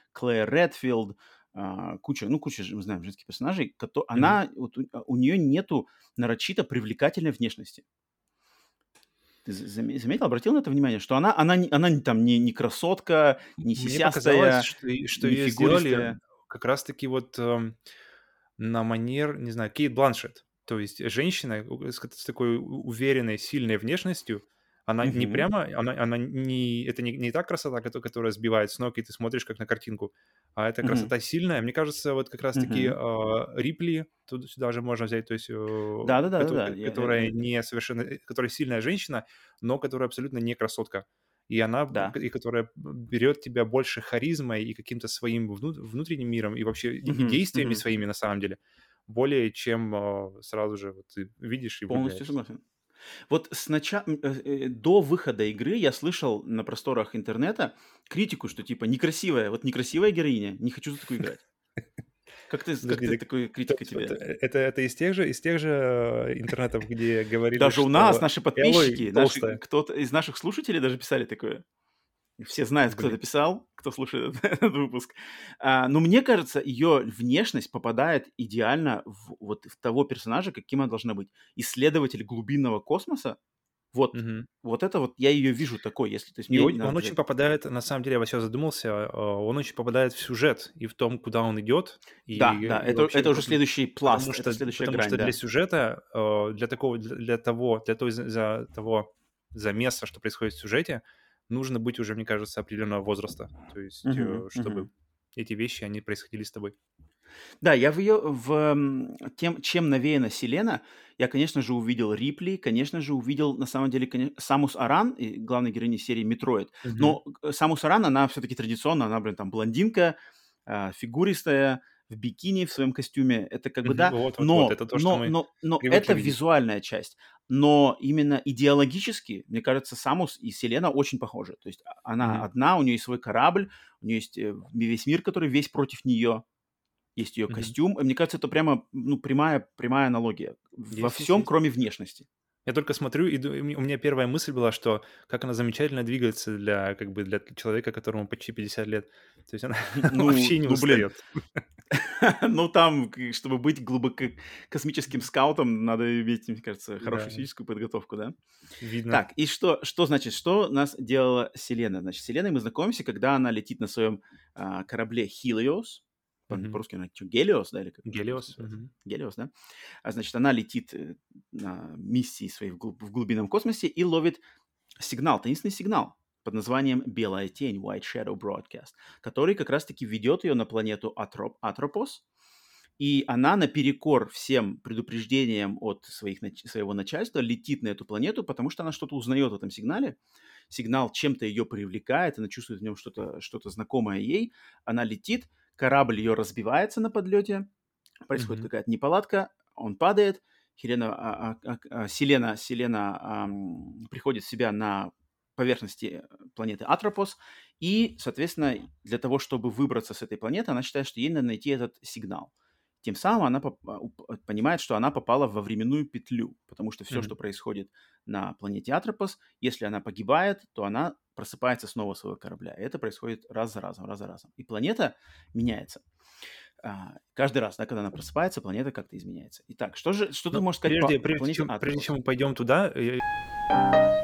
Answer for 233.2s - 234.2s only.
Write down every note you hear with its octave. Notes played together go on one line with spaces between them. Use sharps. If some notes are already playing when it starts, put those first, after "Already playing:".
Already playing: G#5
C3 G3 D4 G5
D#5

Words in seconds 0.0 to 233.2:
Клэр Редфилд, а, куча, ну, куча, мы знаем, женских персонажей, кото- она, вот у, у нее нету нарочито привлекательной внешности. Ты за- заме- заметил, обратил на это внимание, что она, она, не- она не, там не, не красотка, не Мне сисястая, показалось, что, что не ее сделали как раз-таки вот эм, на манер, не знаю, Кейт Бланшет. То есть женщина у- с, с такой уверенной, сильной внешностью, она не Мгм. прямо, она, она не, это не, не та красота, кото- которая сбивает с ног, и ты смотришь как на картинку, а это Мгм. красота сильная. Мне кажется, вот как раз-таки э, Рипли, тут сюда же можно взять, то есть, э, Да-да-да, кото- да-да, я- которая я- не совершенно, э, которая сильная женщина, но которая абсолютно не красотка. И она, Да. и которая берет тебя больше харизмой и каким-то своим вну- внутренним миром, и вообще и Мгм, действиями мгм. своими на самом деле, более чем э, сразу же вот ты видишь и Полностью согласен. Вот сначала, э, до выхода игры я слышал на просторах интернета критику, что типа некрасивая, вот некрасивая героиня, не хочу за такую играть. Как ты, как ты такой критика тебе? Это, это из тех же, из тех же э, интернетов, где говорили, Даже у нас наши подписчики, наши, кто-то из наших слушателей даже писали такое. Все знают, кто это писал, кто слушает этот выпуск. А, но мне кажется, ее внешность попадает идеально в, вот, в того персонажа, каким она должна быть. Исследователь глубинного космоса. Вот, угу. вот это вот я ее вижу такой, если то есть мне он, он очень попадает, на самом деле, я сейчас задумался, а, он очень попадает в сюжет и в том, куда он идет. И, да, да, и это, вообще, это уже следующий пласт, потому что, это следующая потому грань, что да. для сюжета, а, для такого, для того, для того, за того замеса, что происходит в сюжете, нужно быть уже, мне кажется, определенного возраста. То есть, uh-huh, чтобы uh-huh. эти вещи, они происходили с тобой. Да, я в ее, в тем, чем навеяна Селена, я, конечно же, увидел Рипли, конечно же, увидел, на самом деле, конечно, Самус Аран, главной героини серии Метроид. Uh-huh. Но Самус Аран, она все-таки традиционно, она, блин, там, блондинка, а, фигуристая, в бикини в своем костюме, это как бы да, вот, вот, но, вот, это то, но, мы но, но это видеть. визуальная часть. Но именно идеологически, мне кажется, Самус и Селена очень похожи. То есть она mm-hmm. одна, у нее есть свой корабль, у нее есть весь мир, который весь против нее, есть ее mm-hmm. костюм. И мне кажется, это прямо ну, прямая, прямая аналогия есть, во всем, есть. кроме внешности. Я только смотрю, и у меня первая мысль была, что как она замечательно двигается для, как бы, для человека, которому почти 50 лет. То есть она ну, вообще не ну, устает. ну, там, чтобы быть глубоко космическим скаутом, надо иметь, мне кажется, хорошую да. физическую подготовку, да? Видно. Так, и что, что значит, что нас делала Селена? Значит, с Селеной мы знакомимся, когда она летит на своем а, корабле Helios, mm-hmm. по-русски она что, Гелиос, да? Или как Гелиос. Mm-hmm. Гелиос, да? А, значит, она летит э, на миссии своей в, глуб- в глубинном космосе и ловит сигнал, таинственный сигнал под названием «Белая тень» White Shadow Broadcast, который как раз-таки ведет ее на планету Атроп, Атропос, и она наперекор всем предупреждениям от своих, своего начальства летит на эту планету, потому что она что-то узнает в этом сигнале. Сигнал чем-то ее привлекает, она чувствует в нем что-то что знакомое ей. Она летит, корабль ее разбивается на подлете, происходит mm-hmm. какая-то неполадка, он падает, Хелена, а, а, а, Селена, Селена а, приходит в себя на поверхности планеты Атропос, и, соответственно, для того, чтобы выбраться с этой планеты, она считает, что ей надо найти этот сигнал. Тем самым она понимает, что она попала во временную петлю, потому что все, mm-hmm. что происходит на планете Атропос, если она погибает, то она просыпается снова своего корабля. И это происходит раз за разом, раз за разом. И планета меняется. А, каждый раз, да, когда она просыпается, планета как-то изменяется. Итак, что же, что ну, ты можешь сказать прежде, по, прежде, чем, прежде чем мы пойдем туда, и,